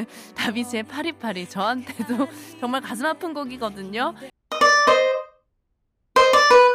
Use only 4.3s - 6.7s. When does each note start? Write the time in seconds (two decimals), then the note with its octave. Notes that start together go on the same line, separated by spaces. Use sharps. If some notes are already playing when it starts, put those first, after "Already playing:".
4.52 D#5
4.61 D5
4.87 C5 D#5
6.16 C5 D#5
6.33 D5
6.50 B4